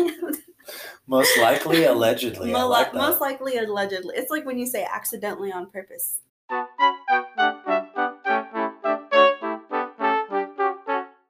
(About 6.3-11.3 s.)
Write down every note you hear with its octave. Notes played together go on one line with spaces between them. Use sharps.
B3 F#4 A5
C#4 F#4 B5
B3 F#4 G5
A3 D4 G4 F#5
G3 D4 F#4 E5
B3 D4 G4 F#5
A3 C#4 G4 G5
A3 C#4 E4 G4
A3 D4 G4 E5
A3 D4 F#4 C#5
A3 E4 G4
B3 D4 G4 A4
A3 C#4 G4 A4
G3 D4 G4
C#4 F#4 G4
C#4 F#4 A4